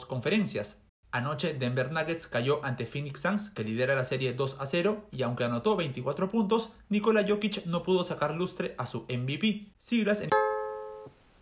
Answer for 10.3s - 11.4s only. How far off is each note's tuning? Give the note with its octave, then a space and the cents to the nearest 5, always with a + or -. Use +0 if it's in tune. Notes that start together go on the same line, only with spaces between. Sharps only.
A4 -45 C5 +30